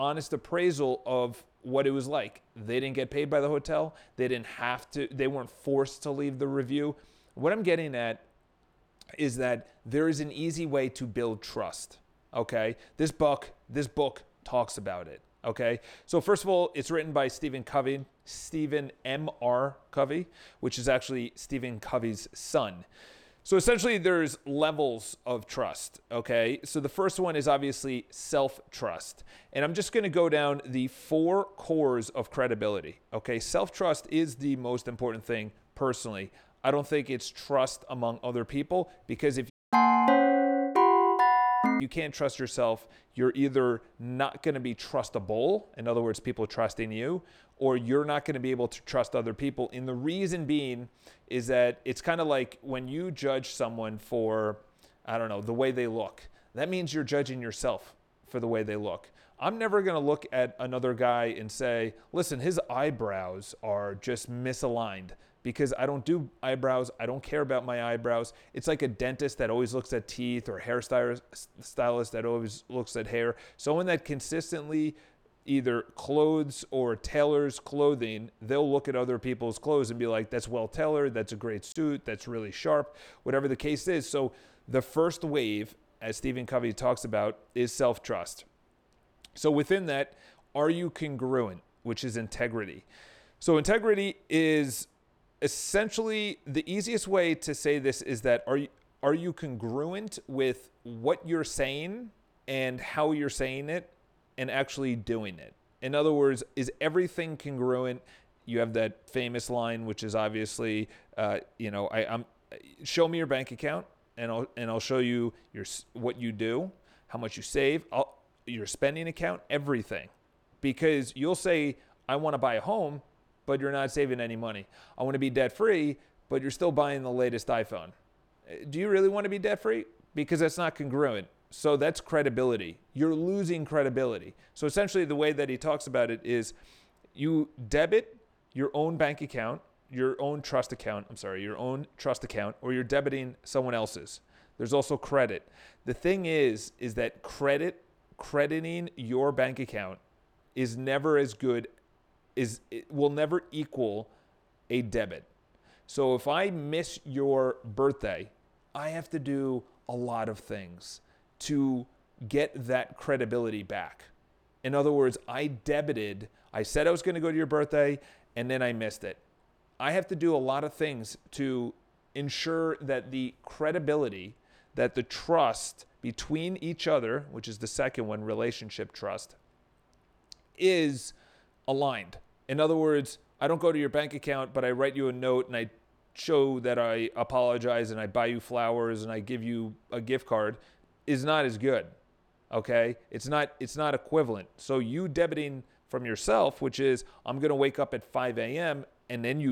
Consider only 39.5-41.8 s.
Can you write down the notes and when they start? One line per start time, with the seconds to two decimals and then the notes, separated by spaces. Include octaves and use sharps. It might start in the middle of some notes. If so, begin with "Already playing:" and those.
39.73 A#3 F#5 G#5 A5 C6 C7
40.08 C#4 C5 C#5 F#5 B6
40.75 F4 G4 F#5 B5 C6
41.19 F#5 B5 A6
41.64 A3 C4 C7